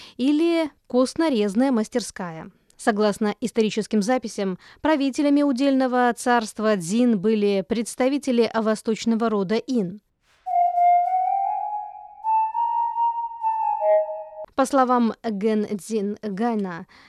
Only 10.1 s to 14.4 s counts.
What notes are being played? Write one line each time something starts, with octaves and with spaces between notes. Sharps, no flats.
F#5
F5
F5
F#5
G5
G#5
A5
A#5
A5
G#5
D#5